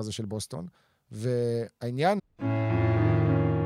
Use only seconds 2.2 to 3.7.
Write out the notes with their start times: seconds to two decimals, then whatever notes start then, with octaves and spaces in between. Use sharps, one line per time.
2.41 A2 C#4
2.70 F2
2.97 D#3
3.26 C#4